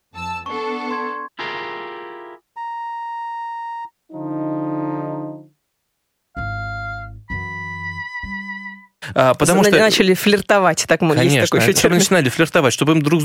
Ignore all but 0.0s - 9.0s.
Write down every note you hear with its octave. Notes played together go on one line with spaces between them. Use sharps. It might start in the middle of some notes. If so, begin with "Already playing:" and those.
F2 A5 E6
B3 D4 A4 C#6
C6 G#6
E4 F4 G4 G#4 A#4
A#5
D3 F3 D#4
G#1 E4 F5
F#2 E3 B5
G3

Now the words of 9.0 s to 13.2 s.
А, потому на- что... начали флиртовать, так мы есть Конечно, такой еще чтобы начинали флиртовать, чтобы им друг с